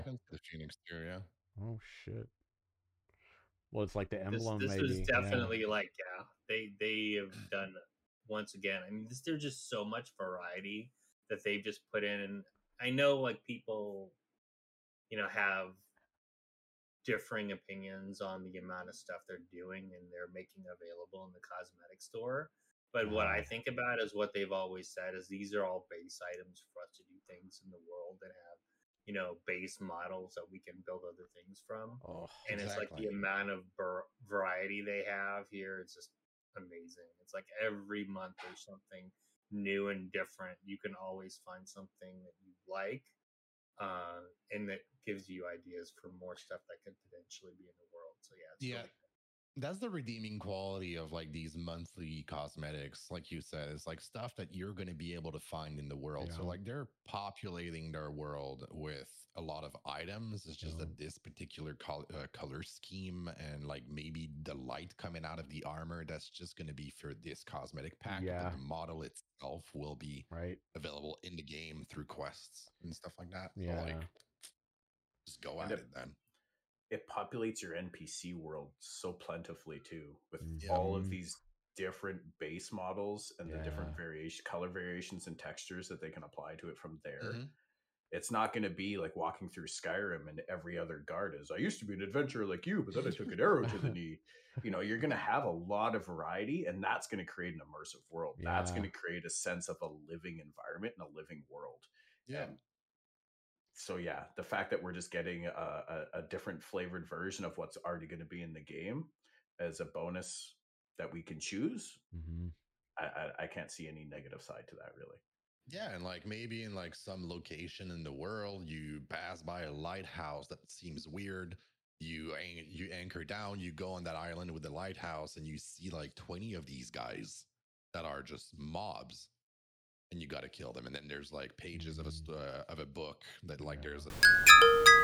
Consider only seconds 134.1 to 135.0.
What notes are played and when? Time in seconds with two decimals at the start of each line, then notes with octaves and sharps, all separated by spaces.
134.23 F#6 G#6
134.47 D#6 E6 G#6 A6 D7 D#7
134.62 A#4
134.86 D#6 G#6 B6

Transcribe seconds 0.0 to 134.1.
can see the Phoenix too. Yeah. Oh shit. Well, it's like the this, emblem. this maybe. was yeah. definitely like yeah they they have done once again i mean this, there's just so much variety that they've just put in and i know like people you know have differing opinions on the amount of stuff they're doing and they're making available in the cosmetic store but what i mm-hmm. think about is what they've always said is these are all base items for us to do things in the world and have you know base models that we can build other things from Oh, and it's like the amount of bur- variety they have here it's just amazing. It's like every month there's something new and different you can always find something that you like uh, and that gives you ideas for more stuff that could potentially be in the world so yeah it's Yeah. really That's the redeeming quality of like these monthly cosmetics, like you said. It's like stuff that you're going to be able to find in the world. So like they're populating their world with a lot of items. It's just Yeah. that this particular col- uh, color scheme and like maybe the light coming out of the armor that's just going to be for this cosmetic pack. Yeah. But the model itself will be right. available in the game through quests and stuff like that. So Yeah. like just go And at it- it then. It populates your NPC world so plentifully too, with Mhm. all of these different base models and the different variation, color variations, and textures that they can apply to it from there. Mhm. It's not going to be like walking through Skyrim and every other guard is. I used to be an adventurer like you, but then I took an arrow to the knee. You know, you're going to have a lot of variety, and that's going to create an immersive world. That's going to create a sense of a living environment and a living world. Yeah. And so yeah, the fact that we're just getting a, a, a different flavored version of what's already going to be in the game as a bonus that we can choose, hmm I, I, I can't see any negative side to that really. Yeah, and like maybe in like some location in the world, you pass by a lighthouse that seems weird. you an- you anchor down, you go on that island with the lighthouse, and you see like twenty of these guys that are just mobs, and you got to kill them. And then there's like pages of a uh, of a book that like there's a